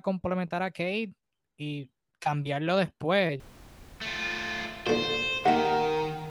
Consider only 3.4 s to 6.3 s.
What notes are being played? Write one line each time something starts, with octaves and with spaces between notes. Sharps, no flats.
A3 F4
A#2 D3 C5
D#2 D#3 A#4 E5 F#5